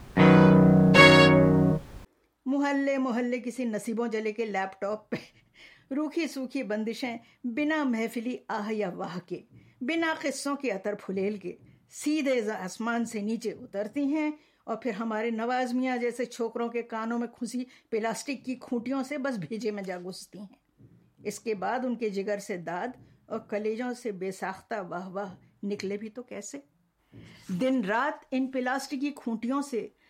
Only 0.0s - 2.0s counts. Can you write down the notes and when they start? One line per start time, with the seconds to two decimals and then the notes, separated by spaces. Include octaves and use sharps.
0.17 F#2 D#3 F#3 B4
0.95 F#2 D#3 F#3 C#5